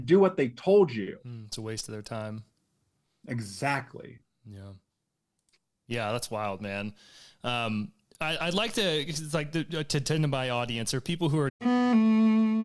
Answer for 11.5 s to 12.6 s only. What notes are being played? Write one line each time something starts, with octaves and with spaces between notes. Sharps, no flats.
B3
A3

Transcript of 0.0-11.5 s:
do what they told you. Mm, it's a waste of their time. Exactly. Yeah. Yeah that's wild man. Um, I, would like to like the, to tend to my audience or people who are